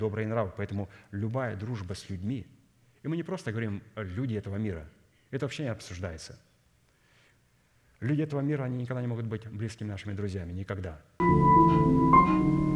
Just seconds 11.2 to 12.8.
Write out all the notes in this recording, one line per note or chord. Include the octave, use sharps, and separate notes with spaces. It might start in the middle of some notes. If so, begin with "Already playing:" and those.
Already playing: F3 B5
D2
D2
E3
D2
C3
E3
F#3 C6
D#4
D3
D#4